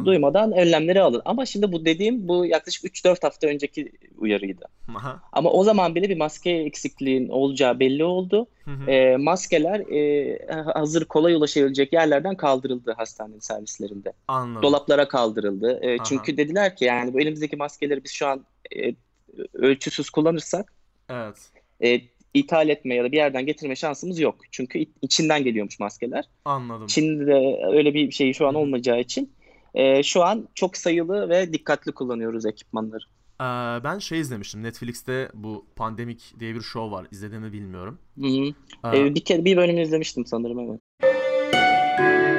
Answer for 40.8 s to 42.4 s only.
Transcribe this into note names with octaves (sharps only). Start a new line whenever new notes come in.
D4 C5
F#5
D3 E4 F#4 G#6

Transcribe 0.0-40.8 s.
duymadan önlemleri alın. Ama şimdi bu dediğim bu yaklaşık 3-4 hafta önceki uyarıydı. Aha. Ama o zaman bile bir maske eksikliğin olacağı belli oldu. E, maskeler e, hazır kolay ulaşabilecek yerlerden kaldırıldı hastane servislerinde. Anladım. Dolaplara kaldırıldı. E, çünkü dediler ki yani bu elimizdeki maskeleri biz şu an e, ölçüsüz kullanırsak evet. E, ithal etme ya da bir yerden getirme şansımız yok. Çünkü içinden geliyormuş maskeler. Anladım. Çin'de öyle bir şey şu an olmayacağı için e, şu an çok sayılı ve dikkatli kullanıyoruz ekipmanları. Ee, ben şey izlemiştim. Netflix'te bu Pandemik diye bir show var. İzlediğimi bilmiyorum. Hı hı. Ee, ee, bir kere bir bölümünü izlemiştim sanırım evet.